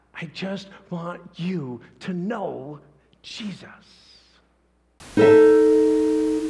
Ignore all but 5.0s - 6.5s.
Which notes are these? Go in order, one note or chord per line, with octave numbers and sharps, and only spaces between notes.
D#4 A4 E5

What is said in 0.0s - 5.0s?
I just want you to know Jesus.